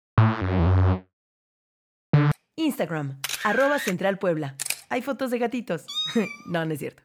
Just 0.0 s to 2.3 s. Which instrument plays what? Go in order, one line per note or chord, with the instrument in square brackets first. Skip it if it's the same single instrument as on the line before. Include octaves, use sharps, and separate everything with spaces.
[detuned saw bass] A2
F#2
E2
F#2
D3